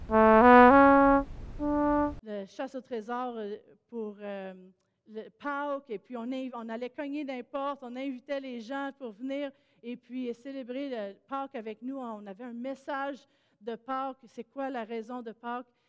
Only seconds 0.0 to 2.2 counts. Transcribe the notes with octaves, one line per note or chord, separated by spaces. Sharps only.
A3
B3
C#4
D4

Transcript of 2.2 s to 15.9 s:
chasse au trésor euh, pour le Pâques, et puis on, on allait cogner d'un porte, on invitait les gens pour venir et puis célébrer le Pâques avec nous. On avait un message de Pâques, c'est quoi la raison de Pâques,